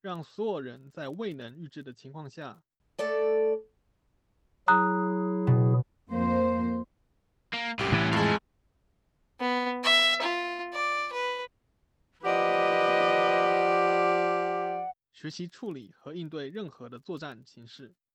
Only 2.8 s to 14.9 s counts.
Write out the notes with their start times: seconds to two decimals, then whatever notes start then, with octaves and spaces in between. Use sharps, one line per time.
2.99 A3 A4 D5 A5
4.68 F#3 E4 G#4 A#5 D#6 F#6
5.47 B2
6.10 F2 A#3 C5
7.54 A#3
7.79 C2 F#2 A2 G4
7.92 A2 E3 C#4 B4
8.13 F2 G#3 F5 A5
9.40 B3
9.84 E5
10.22 F4
10.73 D5
11.13 B4
12.24 F3 G4 B4 D5 D#5 F#5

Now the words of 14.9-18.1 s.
学习处理和应对任何的作战形式。